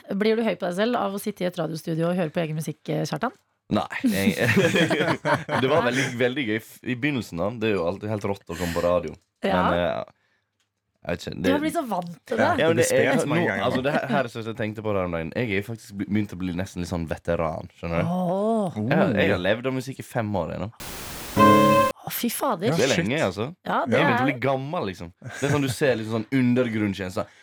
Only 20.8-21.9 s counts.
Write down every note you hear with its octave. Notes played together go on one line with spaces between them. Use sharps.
G#2 C#3 A3 C5 C#5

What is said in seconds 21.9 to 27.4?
Oh, fy fader. Det er lenge, altså. Ja, Jeg er har begynt å bli gammel, liksom. Det er sånn Du ser litt sånn undergrunnstjenester.